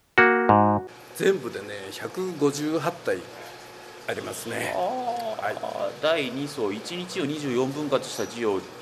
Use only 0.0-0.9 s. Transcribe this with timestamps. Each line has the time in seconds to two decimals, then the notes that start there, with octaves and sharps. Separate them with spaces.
0.18 A#3 F#4
0.49 G#2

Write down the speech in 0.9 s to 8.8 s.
全部でね158体 ありますね。はい、第2層1日を24分割した字を